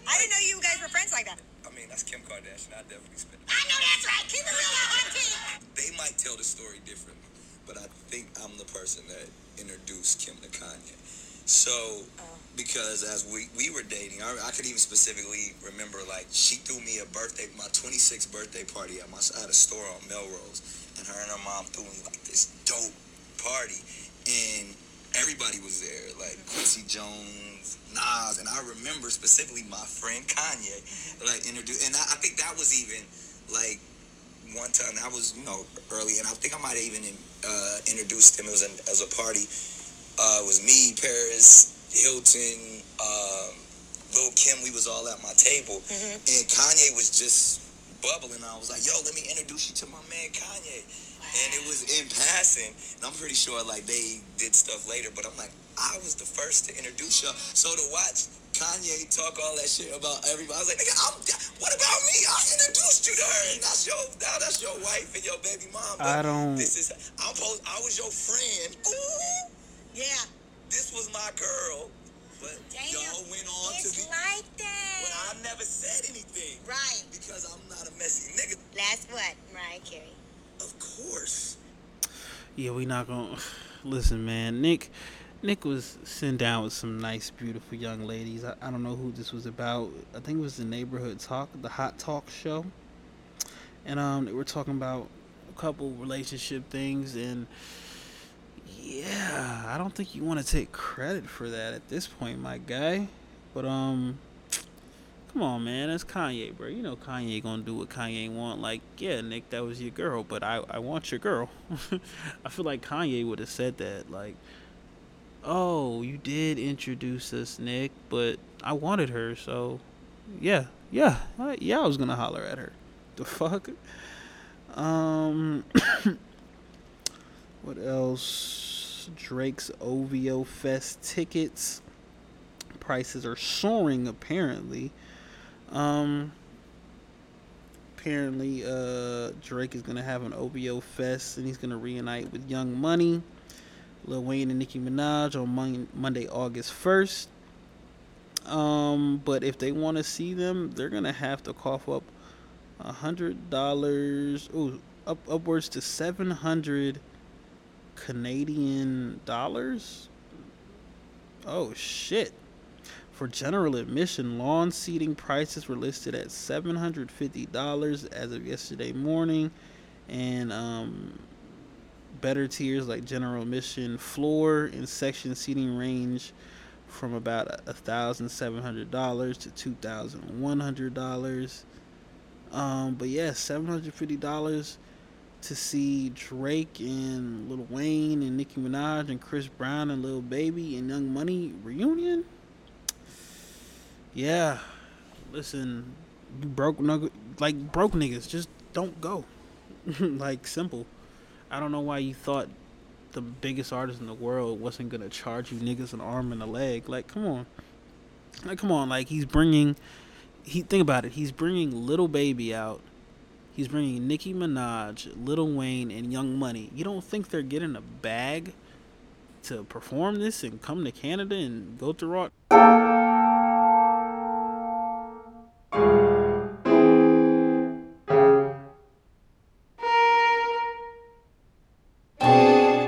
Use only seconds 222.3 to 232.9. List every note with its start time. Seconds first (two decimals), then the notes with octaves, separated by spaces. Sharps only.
222.51 A#3 A4 G5
225.72 D#1 G3 G#3 G#4 F5 C#6
226.65 E3 C4 E4 G#4
228.08 C#3 G4 G#4
229.81 A#4
232.21 B2 C4 D4 F#4 G#4 G5 A5 C#6